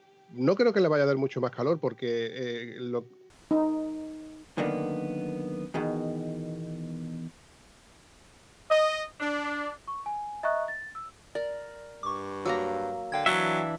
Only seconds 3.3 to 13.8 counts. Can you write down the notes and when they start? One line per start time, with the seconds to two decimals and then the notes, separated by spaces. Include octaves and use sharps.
3.51 D#4
4.57 F#2 D3 D#3 A#3 B3
5.74 E2 B2 D#3
8.70 D#5
9.20 D4
9.88 C#6
10.06 G#5
10.43 D#5 E5 A#5 C#6 D#6 F#6
10.68 A6
10.95 E6
11.35 A#4 D5
12.03 G2 C#6 D6
12.45 F#3 A#3 A#5 E6
13.12 D3 F5 G5 G#6
13.26 E3 F#3 D4 E5 A#5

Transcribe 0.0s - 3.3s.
no creo que le vaya a dar mucho más calor porque eh, lo,